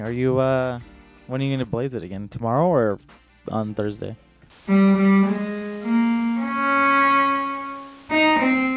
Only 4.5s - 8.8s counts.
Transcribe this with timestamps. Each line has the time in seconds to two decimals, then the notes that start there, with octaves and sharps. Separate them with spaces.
4.68 G3
4.97 G3
5.26 G#3
5.83 A#3
6.40 C#4
8.11 D#4
8.40 C4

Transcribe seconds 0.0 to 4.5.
Are you? uh When are you gonna blaze it again? Tomorrow or on Thursday?